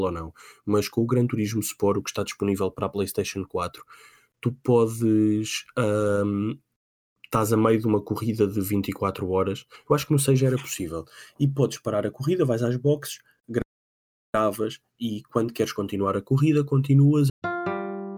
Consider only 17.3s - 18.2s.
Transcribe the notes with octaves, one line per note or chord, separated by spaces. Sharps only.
F4
G3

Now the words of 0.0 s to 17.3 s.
ou não, mas com o Gran Turismo Sport, o que está disponível para a PlayStation 4, tu podes. Um, estás a meio de uma corrida de 24 horas, eu acho que no 6 já era possível, e podes parar a corrida, vais às boxes, e quando queres continuar a corrida, continuas